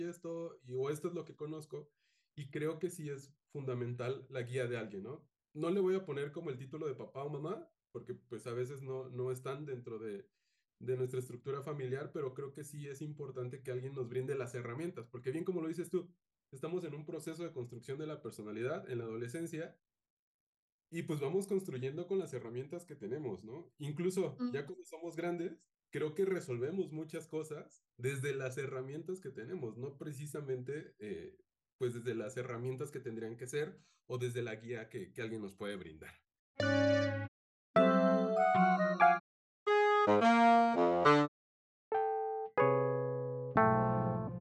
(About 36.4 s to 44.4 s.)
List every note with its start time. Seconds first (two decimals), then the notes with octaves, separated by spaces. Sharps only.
36.60 G#2 C#4 D5 F#6
37.76 F#3 G3 C4 A4 E5
38.37 F#5 D#6
38.55 F3 F#3
38.78 D#5
39.00 F5 F#5 G#5 D6
39.67 G#4
40.07 G#2
40.22 A#3
40.75 F2
41.05 D3
41.92 A4 G5
42.58 C3 G#4 B4 C#5
43.57 B1 G#2 F3 A3 G5